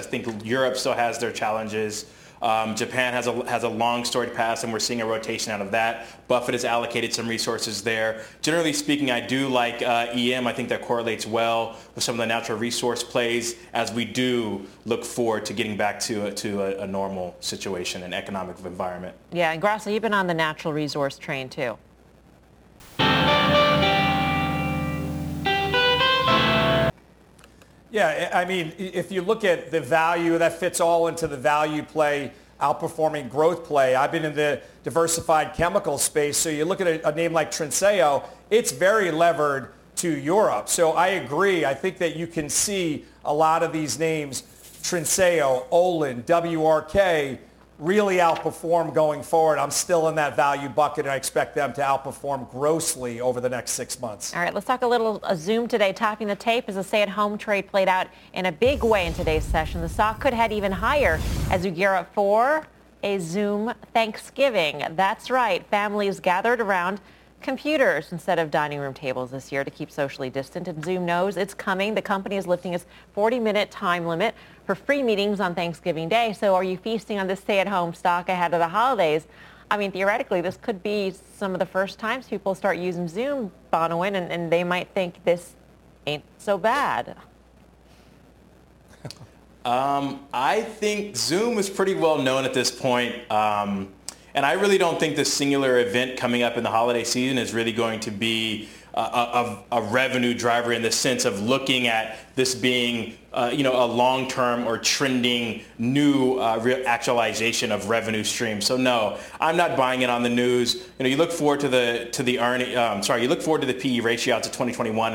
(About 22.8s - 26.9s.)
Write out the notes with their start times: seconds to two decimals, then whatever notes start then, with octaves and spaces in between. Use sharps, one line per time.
22.99 E2 D3 G3 C4 A4
23.28 D5
23.54 D5
23.82 G4
25.46 G4
25.74 B4
26.00 C5
26.28 D2 C3 E3 A3 E4 E5